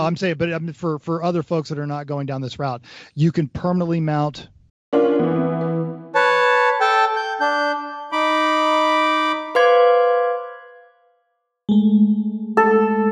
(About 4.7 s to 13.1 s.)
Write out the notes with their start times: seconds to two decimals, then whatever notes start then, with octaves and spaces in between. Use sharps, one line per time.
4.93 C#4 D4 F4 A#4
5.19 E3 B3
5.36 C4
5.61 B4
6.15 B4 C#5 A5
6.81 A4 G5 A5
7.16 G6
7.41 D4 G6
8.12 D#4 B5 D6
9.55 B4 C5 F5 C6 D6 G#6
11.69 G#3 A3
12.57 A4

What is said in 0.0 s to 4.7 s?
one. I'm saying, but um, for for other folks that are not going down this route, you can permanently mount